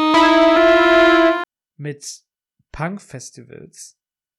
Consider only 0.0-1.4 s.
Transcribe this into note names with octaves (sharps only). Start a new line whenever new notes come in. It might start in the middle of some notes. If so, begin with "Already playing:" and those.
Already playing: D#4
E4
F4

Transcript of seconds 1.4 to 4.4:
mit Punk-Festivals,